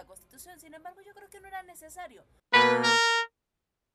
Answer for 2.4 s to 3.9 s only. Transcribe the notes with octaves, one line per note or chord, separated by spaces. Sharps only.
B2 A#3 B4
A#4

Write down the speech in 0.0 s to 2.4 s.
la Constitución. Sin embargo, yo creo que no era necesario,